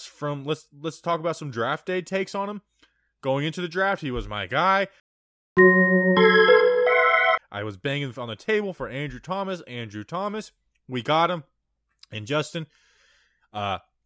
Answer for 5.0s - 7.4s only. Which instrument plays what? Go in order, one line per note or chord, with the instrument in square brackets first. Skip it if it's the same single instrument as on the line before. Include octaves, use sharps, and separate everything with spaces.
[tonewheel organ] F#3 [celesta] F#4 A#6
[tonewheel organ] A4 C6 G#6
[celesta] B4
[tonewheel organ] E5 F#5 C6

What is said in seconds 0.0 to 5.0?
From let's let's talk about some draft day takes on him. Going into the draft, he was my guy.